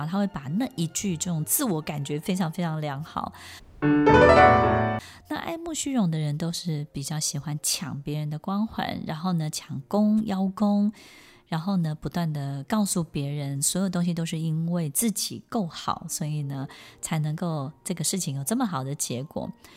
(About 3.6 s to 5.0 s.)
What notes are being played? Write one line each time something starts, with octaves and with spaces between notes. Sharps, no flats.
D3
A4
E1 B4
D5
E5
A2 D5 F#5
A2